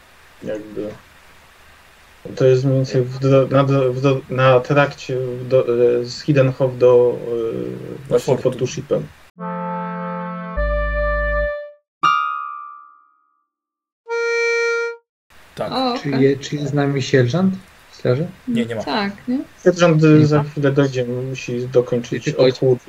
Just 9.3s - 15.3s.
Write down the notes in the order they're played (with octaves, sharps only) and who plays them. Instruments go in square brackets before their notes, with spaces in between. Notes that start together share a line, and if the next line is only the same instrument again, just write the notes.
[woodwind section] F3 A3
[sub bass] G#1 [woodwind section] D5
[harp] D6 D#6 F6
[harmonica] A#4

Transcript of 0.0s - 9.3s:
Jakby. To jest mniej więcej w dro, na, dro- w dro, na trakcie do, e, z Hiddenhof do e, właśnie Fortu. Fortu Shipem.